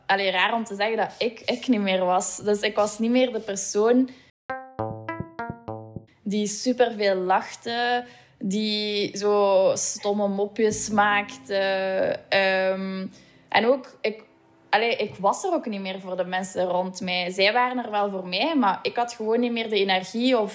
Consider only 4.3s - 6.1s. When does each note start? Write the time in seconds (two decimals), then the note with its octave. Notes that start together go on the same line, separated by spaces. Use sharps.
4.50 C4
4.79 A2
5.09 E4
5.39 A#3
5.68 A2